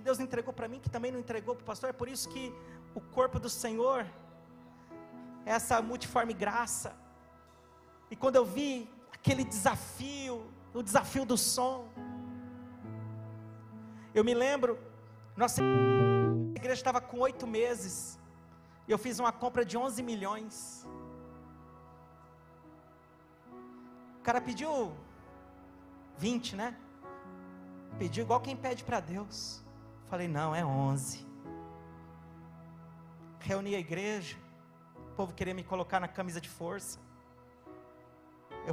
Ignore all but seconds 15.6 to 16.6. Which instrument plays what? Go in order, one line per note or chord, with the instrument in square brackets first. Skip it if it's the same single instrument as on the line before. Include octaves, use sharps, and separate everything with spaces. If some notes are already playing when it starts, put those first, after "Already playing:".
Already playing: [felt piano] C3 [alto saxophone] G4
[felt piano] A#2
A#2
E4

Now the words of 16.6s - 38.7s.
igreja estava com oito meses, e eu fiz uma compra de 11 milhões. O cara pediu 20, né? Pediu igual quem pede para Deus. Falei, não, é 11. Reuni a igreja, o povo queria me colocar na camisa de força. Eu